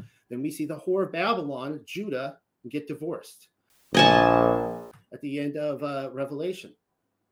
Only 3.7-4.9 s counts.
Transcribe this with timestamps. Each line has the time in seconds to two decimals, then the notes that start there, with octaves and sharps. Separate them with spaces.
3.94 A#1 D#5 G#5 A5